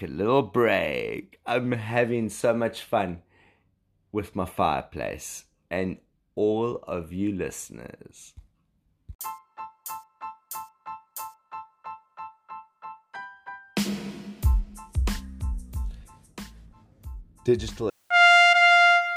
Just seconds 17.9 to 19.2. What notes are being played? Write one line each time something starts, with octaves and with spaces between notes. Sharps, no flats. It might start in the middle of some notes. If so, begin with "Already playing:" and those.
F5
F5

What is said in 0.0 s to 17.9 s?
a little break. I'm having so much fun with my fireplace. And all of you listeners. Digital